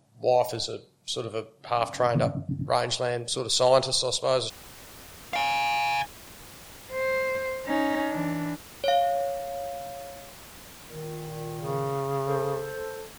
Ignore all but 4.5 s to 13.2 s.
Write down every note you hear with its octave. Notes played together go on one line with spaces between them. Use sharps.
F5 G#5
C5
C#4 D#4
E3 D4
C#5 F5
A#2 D#3
C#3
A4 C5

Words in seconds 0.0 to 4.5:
wife is a sort of a half trained up rangeland sort of scientist, I suppose.